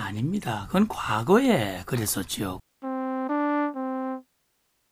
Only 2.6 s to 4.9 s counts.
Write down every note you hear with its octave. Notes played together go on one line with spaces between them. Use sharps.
C4
D4
C4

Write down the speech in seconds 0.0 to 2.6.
아닙니다. 그건 과거에 그랬었지요.